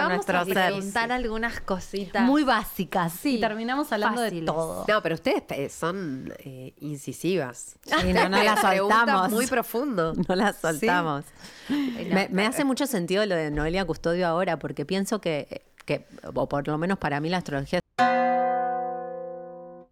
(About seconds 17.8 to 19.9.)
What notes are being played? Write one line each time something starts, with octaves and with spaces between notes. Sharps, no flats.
F3 B3 B4 C5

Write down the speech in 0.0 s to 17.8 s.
vamos a preguntar algunas cositas muy básicas. Sí, y terminamos hablando de todo. No, pero ustedes eh, son eh, incisivas. Sí, no, no las soltamos. Muy profundo. No las soltamos. Me, hace mucho sentido lo de Noelia Custodio ahora, porque pienso que, que, o por lo menos para mí la astrología